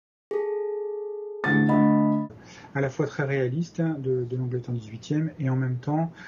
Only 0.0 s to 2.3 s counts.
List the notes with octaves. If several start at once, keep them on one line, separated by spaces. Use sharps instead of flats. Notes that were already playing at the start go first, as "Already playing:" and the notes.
G#4 A4
A1 D3 A6
D3 A3 D#5 B5